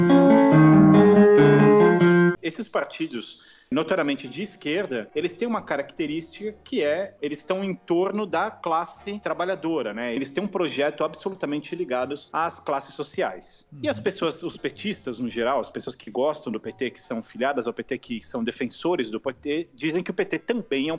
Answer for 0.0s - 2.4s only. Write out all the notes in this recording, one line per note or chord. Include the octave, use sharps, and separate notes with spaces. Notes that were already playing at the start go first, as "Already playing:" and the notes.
Already playing: F3
C#4
A3
D#3
G2
G#3
G#3
D3
G#3
F3
F3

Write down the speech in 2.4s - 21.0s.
esses partidos notoriamente de esquerda, eles têm uma característica que é eles estão em torno da classe trabalhadora, né? Eles têm um projeto absolutamente ligados às classes sociais. E as pessoas, os petistas no geral, as pessoas que gostam do PT, que são filiadas ao PT, que são defensores do PT, dizem que o PT também é um